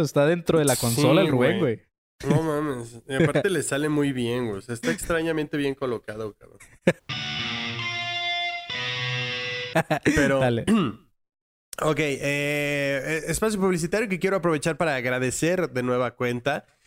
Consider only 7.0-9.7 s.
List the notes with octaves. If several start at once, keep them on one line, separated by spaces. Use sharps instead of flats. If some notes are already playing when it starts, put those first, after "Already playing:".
D2 F#5
A#2
F5 C6
B4 D#5